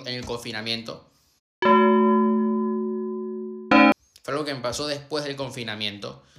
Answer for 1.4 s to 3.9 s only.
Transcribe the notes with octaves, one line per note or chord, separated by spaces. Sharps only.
A3 F#4
A3 C#4 D#4 C5 D5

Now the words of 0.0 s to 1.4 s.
en el confinamiento.